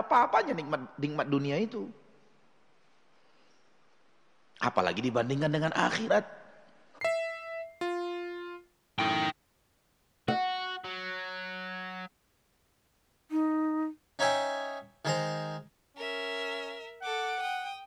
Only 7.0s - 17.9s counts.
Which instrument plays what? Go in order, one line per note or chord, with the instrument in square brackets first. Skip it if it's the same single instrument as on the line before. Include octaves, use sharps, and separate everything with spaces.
[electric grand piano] E5 C7
F4
[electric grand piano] F#2 A2 [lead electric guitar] D#4 G5
[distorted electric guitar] F#4 [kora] F#5
[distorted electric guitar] F#3
[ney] D#4
[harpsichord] C#4 D#4 C#5 E5 G5 G#5
D#3 G#3 C5 A#5
[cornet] C#4 [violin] A#4 E5
[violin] A4 D6 [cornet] F#5
[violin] G5 D#6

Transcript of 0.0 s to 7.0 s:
apa-apanya nikmat nikmat dunia itu. Apalagi dibandingkan dengan akhirat.